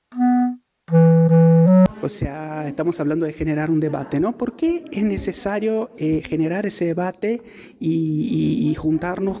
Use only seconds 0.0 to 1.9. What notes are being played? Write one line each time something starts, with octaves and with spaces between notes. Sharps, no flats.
B3
E3
E3
F#3